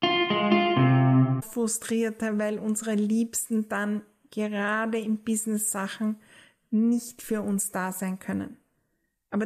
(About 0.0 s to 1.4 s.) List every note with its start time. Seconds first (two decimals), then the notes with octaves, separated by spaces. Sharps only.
0.03 F4
0.30 G#3
0.52 F4
0.77 C3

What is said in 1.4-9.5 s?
frustrierter, weil unsere Liebsten dann gerade in Business-Sachen nicht für uns da sein können. Aber